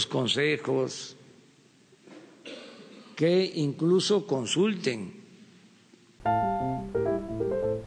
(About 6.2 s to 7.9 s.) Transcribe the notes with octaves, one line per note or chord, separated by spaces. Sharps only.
A2 F5 A5
G3
C3
G3
A2 G4 A#4
E4 G4
G3
E4
A2 E4
G4 A#4
G3
A4 C5
A2 A4 C5